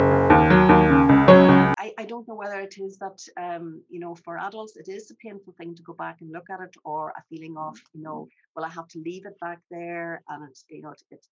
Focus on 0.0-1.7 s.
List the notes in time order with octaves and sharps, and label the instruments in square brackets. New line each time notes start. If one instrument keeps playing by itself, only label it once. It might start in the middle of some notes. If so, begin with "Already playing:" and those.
Already playing: [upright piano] F#1
C#3
D#2
F#3
D#2
C#3
C#2
F#3 C#5
C#2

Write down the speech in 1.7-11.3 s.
I, I don't know whether it is that, um, you know, for adults, it is a painful thing to go back and look at it, or a feeling of, you know, well, I have to leave it back there, and it's, you know, it, it,